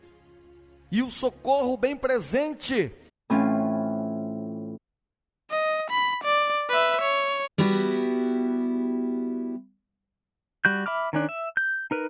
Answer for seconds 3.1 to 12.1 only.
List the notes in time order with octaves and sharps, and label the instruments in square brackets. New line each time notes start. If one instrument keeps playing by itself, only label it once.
[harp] A2 E3 C4 C#4 F4
[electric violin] D#5
B5
D5
B4 E5
C#5
[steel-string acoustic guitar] G3 B3 E4 F#4 G4
[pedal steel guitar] G3 F#4 G6
E5 B5 D6 F6
D#3 C#4 D4
E5
G6
D#4 A#4 B4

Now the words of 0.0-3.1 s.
e o socorro bem presente